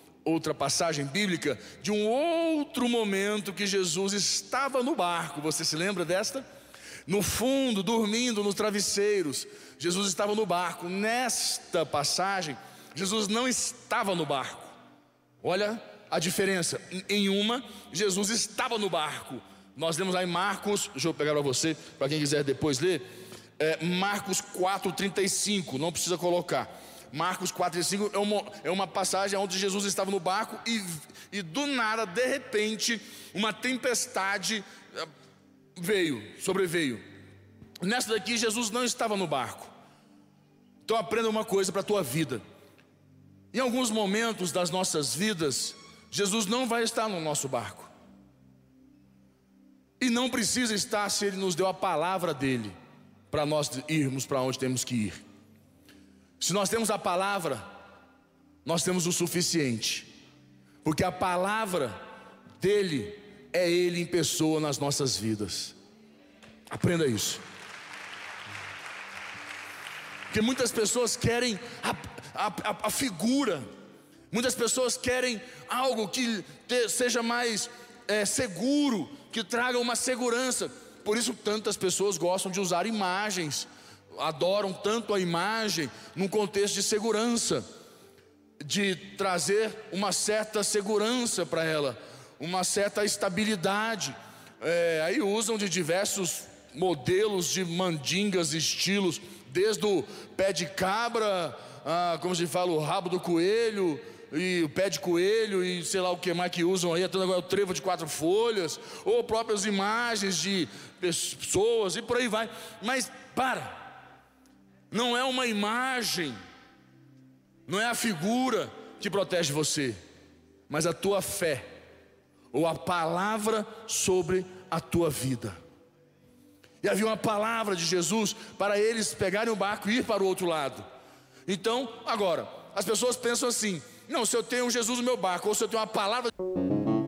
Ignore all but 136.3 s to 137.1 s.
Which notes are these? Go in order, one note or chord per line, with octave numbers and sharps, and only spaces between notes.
F#3
F#2 F3
G#2 C#3
A2 C#3